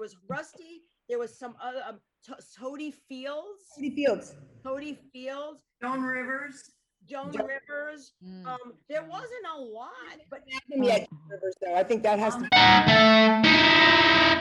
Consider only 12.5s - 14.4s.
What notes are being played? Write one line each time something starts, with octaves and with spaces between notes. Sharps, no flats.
D#4 F#5
A3
D#4 E4